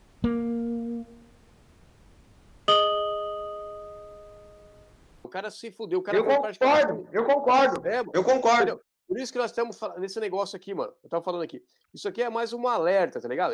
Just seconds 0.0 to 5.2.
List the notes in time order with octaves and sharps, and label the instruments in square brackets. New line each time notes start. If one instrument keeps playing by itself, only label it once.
[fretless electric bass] A#3
[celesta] G#4 D#5 D#6 F#7 G7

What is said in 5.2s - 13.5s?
O cara se fudeu. O cara eu concordo, eu concordo. É, eu concordo. Por isso que nós estamos nesse negócio aqui, mano. Eu tava falando aqui. Isso aqui é mais um alerta, tá ligado?